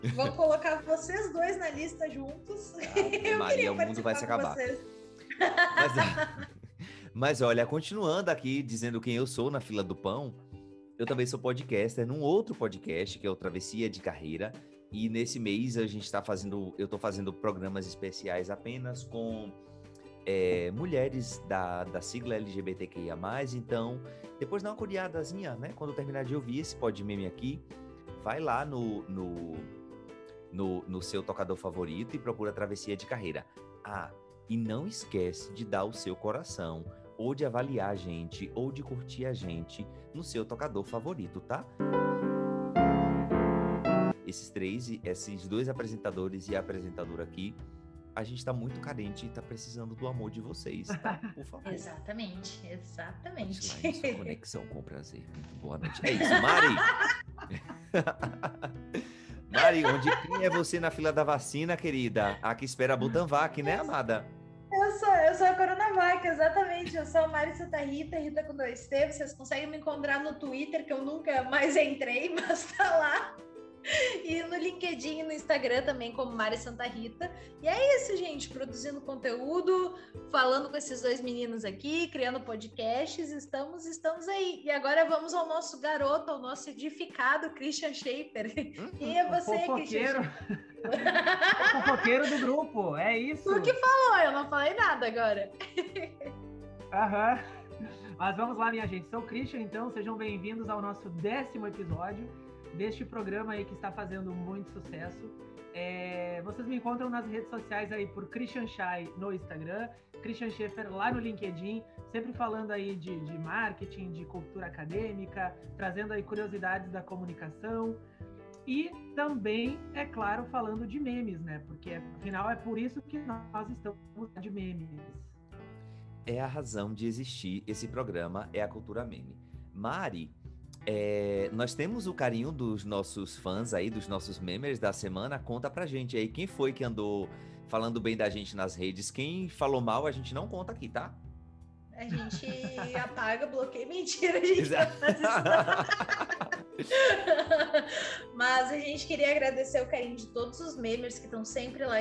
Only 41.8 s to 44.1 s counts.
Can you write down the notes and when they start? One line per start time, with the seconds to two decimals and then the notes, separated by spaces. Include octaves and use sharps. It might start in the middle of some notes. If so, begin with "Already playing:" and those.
Already playing: D3 G3 C4
41.93 B4
42.21 D3 G3 C4
42.75 C#2 C#3 F3 A3 F5
43.30 C#2 C#3 F3 A3
43.85 C3 D#3 F#3 E5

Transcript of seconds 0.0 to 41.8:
Vamos colocar vocês dois na lista juntos. Eu Maria, queria o mundo vai se acabar. vocês. Mas, mas olha, continuando aqui dizendo quem eu sou na fila do pão, eu também sou podcaster num outro podcast que é o Travessia de Carreira. E nesse mês a gente está fazendo, eu estou fazendo programas especiais apenas com é, mulheres da, da sigla LGBTQIA+, então depois dá uma curiadazinha, né? Quando terminar de ouvir esse pod meme aqui, vai lá no, no, no, no seu tocador favorito e procura Travessia de Carreira. Ah, e não esquece de dar o seu coração, ou de avaliar a gente, ou de curtir a gente no seu tocador favorito, tá?